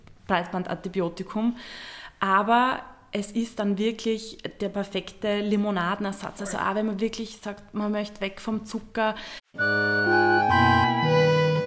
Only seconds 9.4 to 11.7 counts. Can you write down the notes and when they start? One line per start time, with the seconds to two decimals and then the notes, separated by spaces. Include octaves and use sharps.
9.59 G#2 D5 F#6
10.07 F4 G5 G#5
10.50 F#2 B2 A#3 E4 B5 C6 G6
11.03 G2 D#3 B4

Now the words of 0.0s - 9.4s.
Breitbandantibiotikum, aber es ist dann wirklich der perfekte Limonadenersatz. Also auch wenn man wirklich sagt, man möchte weg vom Zucker,